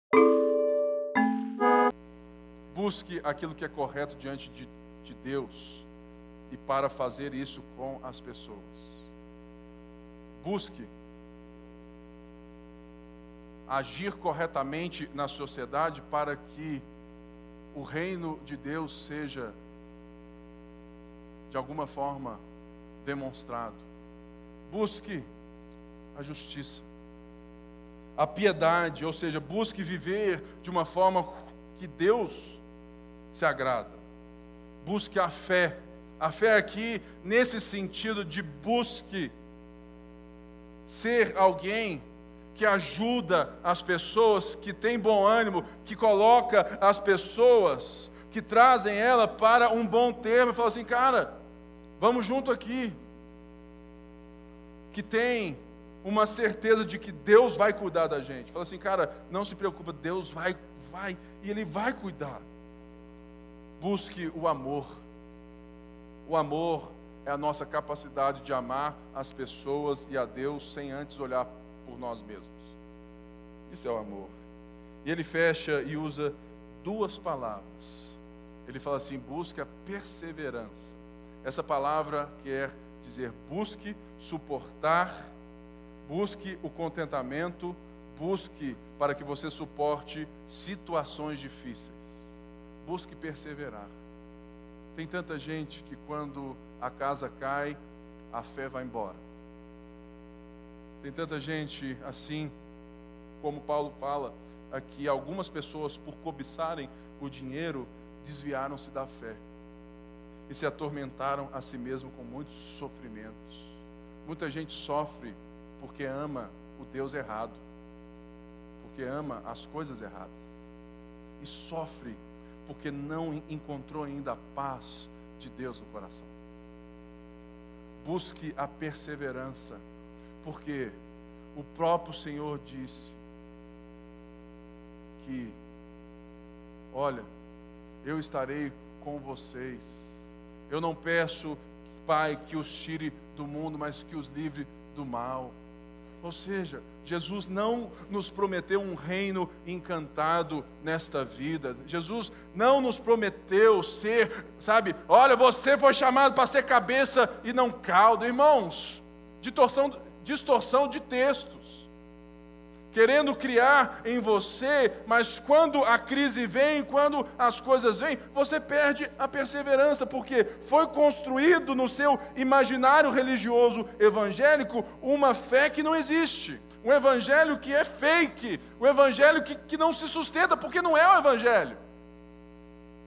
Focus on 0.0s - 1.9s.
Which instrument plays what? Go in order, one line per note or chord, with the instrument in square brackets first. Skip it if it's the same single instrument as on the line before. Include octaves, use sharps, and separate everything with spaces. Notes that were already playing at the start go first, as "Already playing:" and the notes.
[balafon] C4 E4 [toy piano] G#4 A4 C6 [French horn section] D5
[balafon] A3 C4
[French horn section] G#2 [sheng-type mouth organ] B3 G#4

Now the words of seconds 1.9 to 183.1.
Busque aquilo que é correto diante de de Deus e para fazer isso com as pessoas. Busque agir corretamente na sociedade para que o reino de Deus seja de alguma forma demonstrado. Busque a justiça, a piedade, ou seja, busque viver de uma forma que Deus se agrada busque a fé. A fé aqui, nesse sentido de busque ser alguém que ajuda as pessoas, que tem bom ânimo, que coloca as pessoas, que trazem ela para um bom termo e fala assim, cara, vamos junto aqui. Que tem uma certeza de que Deus vai cuidar da gente. Fala assim, cara, não se preocupa, Deus vai, vai, e Ele vai cuidar. Busque o amor. O amor é a nossa capacidade de amar as pessoas e a Deus sem antes olhar por nós mesmos. Isso é o amor. E ele fecha e usa duas palavras. Ele fala assim: busque a perseverança. Essa palavra quer dizer busque suportar, busque o contentamento, busque para que você suporte situações difíceis busque perseverar. Tem tanta gente que quando a casa cai, a fé vai embora. Tem tanta gente assim, como Paulo fala aqui, algumas pessoas, por cobiçarem o dinheiro, desviaram-se da fé e se atormentaram a si mesmo com muitos sofrimentos. Muita gente sofre porque ama o Deus errado, porque ama as coisas erradas e sofre porque não encontrou ainda a paz de Deus no coração. Busque a perseverança, porque o próprio Senhor disse que, olha, eu estarei com vocês. Eu não peço, Pai, que os tire do mundo, mas que os livre do mal. Ou seja, Jesus não nos prometeu um reino encantado nesta vida. Jesus não nos prometeu ser, sabe, olha, você foi chamado para ser cabeça e não cauda. Irmãos, distorção, distorção de textos querendo criar em você, mas quando a crise vem, quando as coisas vêm, você perde a perseverança, porque foi construído no seu imaginário religioso evangélico uma fé que não existe, um evangelho que é fake, um evangelho que, que não se sustenta, porque não é o evangelho.